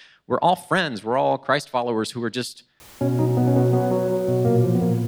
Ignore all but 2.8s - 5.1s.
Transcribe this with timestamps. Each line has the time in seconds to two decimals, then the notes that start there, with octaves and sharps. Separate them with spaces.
3.01 B2 C#4
3.19 F#3 D#4
3.37 B2 B3
3.47 C#4
3.55 F#3 B3
3.73 F#3 B3
3.91 F#3
4.10 F#3
4.28 B2
4.45 A#2 A#3
4.64 F3
4.75 B3
4.81 A#2 A#3